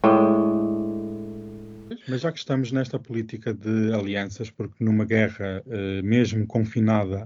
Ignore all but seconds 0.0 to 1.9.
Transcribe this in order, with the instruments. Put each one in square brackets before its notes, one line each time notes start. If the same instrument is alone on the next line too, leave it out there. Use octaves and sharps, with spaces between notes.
[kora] A2 G#3 D4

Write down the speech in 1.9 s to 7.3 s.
Mas já que estamos nesta política de alianças, porque numa guerra eh, mesmo confinada